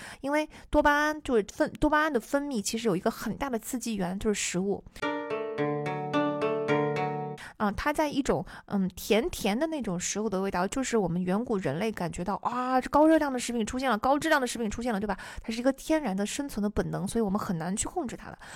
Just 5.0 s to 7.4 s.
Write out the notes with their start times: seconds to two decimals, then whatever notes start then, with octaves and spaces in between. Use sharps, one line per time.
5.02 D4 A#4
5.30 A3
5.58 D3
5.86 F#3
6.13 D4
6.41 A3
6.68 D3 A#4
6.96 F#3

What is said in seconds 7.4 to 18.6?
啊，它在一种嗯甜甜的那种食物的味道，就是我们远古人类感觉到啊，这高热量的食品出现了，高质量的食品出现了，对吧？它是一个天然的生存的本能，所以我们很难去控制它的。